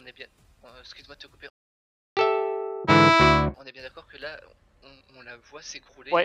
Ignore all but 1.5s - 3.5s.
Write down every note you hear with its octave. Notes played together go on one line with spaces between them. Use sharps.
G4 A4 E5
G#2 D3 E3 E4
D2 F#4 D5